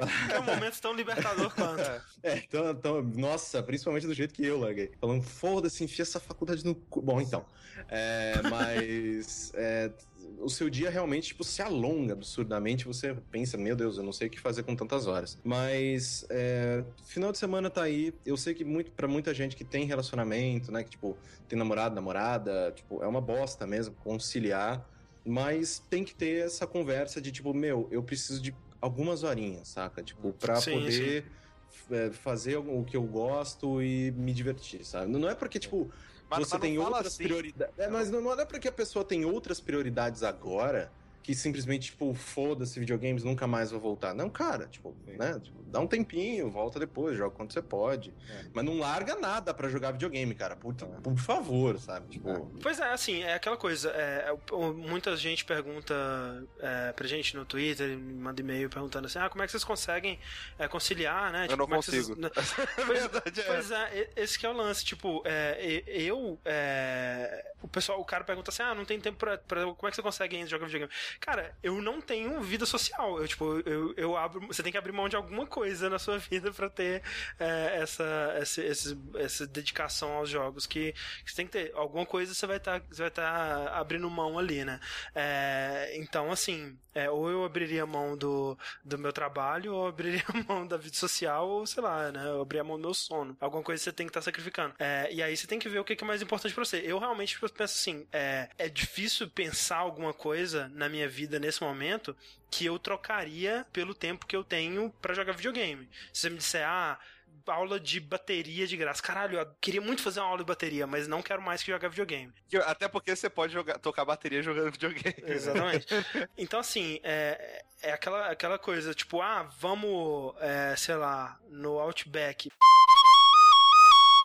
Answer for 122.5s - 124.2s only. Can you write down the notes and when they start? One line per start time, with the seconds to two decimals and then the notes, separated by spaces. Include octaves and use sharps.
122.61 C6
122.88 C6
122.96 C#6
123.04 C6
123.13 C#6
123.33 D#6
123.52 C#6
123.72 D#6
123.91 C#6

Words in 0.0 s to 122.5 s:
É um momento tão libertador quanto. É, então, então, nossa, principalmente do jeito que eu larguei. Falando, foda-se, enfia essa faculdade no cu. Bom, então. É, mas é, o seu dia realmente, tipo, se alonga absurdamente. Você pensa, meu Deus, eu não sei o que fazer com tantas horas. Mas é, final de semana tá aí. Eu sei que muito, para muita gente que tem relacionamento, né? Que, tipo, tem namorado, namorada, tipo, é uma bosta mesmo conciliar. Mas tem que ter essa conversa de, tipo, meu, eu preciso de algumas horinhas, saca? Tipo, pra Sim, poder é, fazer o que eu gosto e me divertir, sabe? Não é porque, tipo, Mas- você mas tem outras assim. prioridades. É, mas não, não é porque a pessoa tem outras prioridades agora que simplesmente, tipo, foda-se videogames, nunca mais vou voltar. Não, cara, tipo, Sim. né? Tipo, dá um tempinho, volta depois, joga quando você pode. É. Mas não larga nada pra jogar videogame, cara. Por, por favor, sabe? Tipo, Pois é, assim, é aquela coisa. É, é, muita gente pergunta é, pra gente no Twitter, me manda e-mail perguntando assim: ah, como é que vocês conseguem é, conciliar, né? Eu não como é vocês- consigo. verdade é pois é, esse que é o lance. Tipo, é, eu. é, o pessoal, o cara pergunta assim: ah, não tem tempo pra, pra. Como é que você consegue ainda jogar videogame? Cara, eu não tenho vida social. Eu, tipo, eu, eu abro. Você tem que abrir mão de alguma coisa na sua vida para ter é, essa, essa, essa, dedicação aos jogos. Que, que, você tem que ter. Alguma coisa você vai estar tá, você vai tá abrindo mão ali, né? É, então, assim, é, ou eu abriria mão do, do meu trabalho, ou abriria mão da vida social, ou sei lá, né? Eu abriria mão do meu sono. Alguma coisa você tem que estar tá sacrificando. É, e aí você tem que ver o que é mais importante para você. Eu realmente penso assim: é, é difícil pensar alguma coisa na minha vida nesse momento que eu trocaria pelo tempo que eu tenho para jogar videogame. Se você me disser, ah, aula de bateria de graça. Caralho, eu queria muito fazer uma aula de bateria, mas não quero mais que jogar videogame. Até porque você pode jogar, tocar bateria jogando videogame. Exatamente. então, assim, é, é aquela, aquela coisa, tipo, ah, vamos, é, sei lá, no Outback.